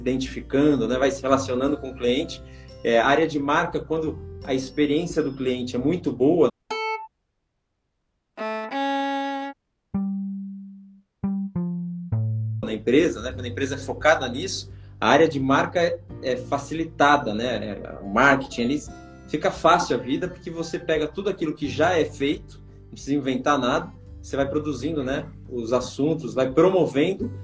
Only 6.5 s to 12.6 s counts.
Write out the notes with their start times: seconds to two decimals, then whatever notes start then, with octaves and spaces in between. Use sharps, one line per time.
6.71 A4
8.38 A3
8.71 C#4
9.94 G3
11.24 G3
11.56 F3
12.12 A2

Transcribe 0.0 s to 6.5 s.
identificando, né? Vai se relacionando com o cliente. É, a área de marca, quando a experiência do cliente é muito boa